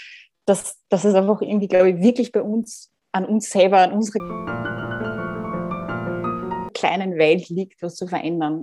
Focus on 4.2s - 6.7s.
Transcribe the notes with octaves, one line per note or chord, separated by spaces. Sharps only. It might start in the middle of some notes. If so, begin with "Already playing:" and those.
Already playing: F3 D6
A3 C#6
A#2 F6
A#2 F#6
A#2 F6
F#6
A3 F6
F3 C#6
A3
C#6
F3
F3 D6
A#2 F6
F3
A#3 D#6
F#3
A#5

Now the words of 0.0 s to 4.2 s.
dass, dass es einfach irgendwie, glaube ich, wirklich bei uns, an uns selber, an unserer